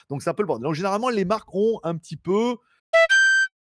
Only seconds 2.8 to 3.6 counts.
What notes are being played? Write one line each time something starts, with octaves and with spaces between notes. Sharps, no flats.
E5
G6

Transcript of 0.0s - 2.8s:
Donc, c'est un peu le bordel. Généralement, les marques ont un petit peu